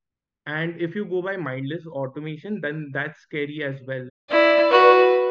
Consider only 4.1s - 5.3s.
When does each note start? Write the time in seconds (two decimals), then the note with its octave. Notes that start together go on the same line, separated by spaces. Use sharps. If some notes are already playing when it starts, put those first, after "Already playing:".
4.31 E4 D5
4.70 F#4 B4